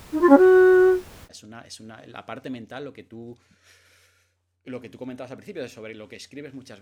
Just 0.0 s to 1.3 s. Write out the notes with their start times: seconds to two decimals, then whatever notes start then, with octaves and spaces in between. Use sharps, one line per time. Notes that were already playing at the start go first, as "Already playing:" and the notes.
0.12 D#4
0.21 F4
0.29 C#4
0.38 F#4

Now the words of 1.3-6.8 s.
Es una, es una. La parte mental, lo que tú. Lo que tú comentabas al principio, sobre lo que escribes muchas